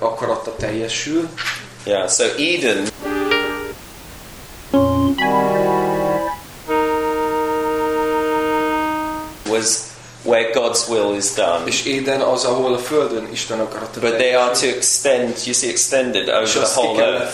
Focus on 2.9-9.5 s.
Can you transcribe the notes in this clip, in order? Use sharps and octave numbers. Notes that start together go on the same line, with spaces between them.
D4 G4 G#4
A#4
F2 A#2 C#4 C6
D#3 G3 C4 F#4 G#5 B5
E4 C5 D5
D#4 A#4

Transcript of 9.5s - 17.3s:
was where God's will is done. és Éden az, ahol a Földön Isten akarata But they are to extend, you see, extended over the whole earth.